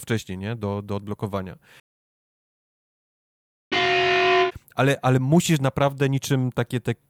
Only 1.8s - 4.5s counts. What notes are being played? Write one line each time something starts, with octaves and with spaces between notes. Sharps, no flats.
F#4 F5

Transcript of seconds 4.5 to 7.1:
Ale, ale musisz naprawdę niczym takie, te,